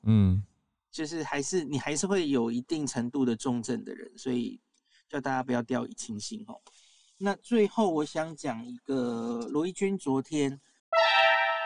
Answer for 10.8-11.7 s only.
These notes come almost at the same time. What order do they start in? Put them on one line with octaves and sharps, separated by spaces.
E5 A#5 A5 G5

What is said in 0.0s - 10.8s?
嗯，就是还是你还是会有一定程度的重症的人，所以叫大家不要掉以轻心哦。那最后我想讲一个，罗一军昨天